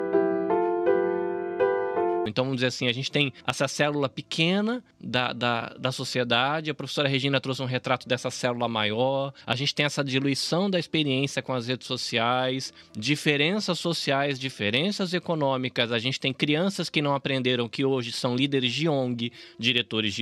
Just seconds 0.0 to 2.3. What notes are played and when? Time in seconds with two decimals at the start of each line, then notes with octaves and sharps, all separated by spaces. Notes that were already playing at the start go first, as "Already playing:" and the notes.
Already playing: E4 G4 B4
0.13 E4 G4
0.50 F4 A4
0.86 G4 B4
1.60 G4 B4
1.96 F4 A4